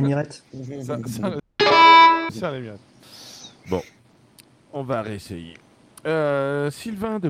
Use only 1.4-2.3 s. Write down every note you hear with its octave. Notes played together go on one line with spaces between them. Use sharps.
G#4
D5
E4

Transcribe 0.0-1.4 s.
mirettes. ça, ça,